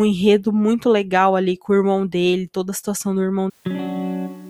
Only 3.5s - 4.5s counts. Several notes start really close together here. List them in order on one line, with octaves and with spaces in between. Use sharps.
F#3 C#4 D4 F#4